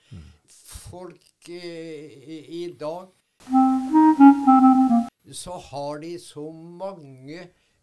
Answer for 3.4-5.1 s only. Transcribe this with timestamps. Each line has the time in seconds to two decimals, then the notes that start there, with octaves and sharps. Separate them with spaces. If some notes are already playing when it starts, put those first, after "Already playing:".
3.49 C4
3.91 D#4
4.19 C#4
4.47 C4
4.61 C4
4.75 C4
4.89 A#3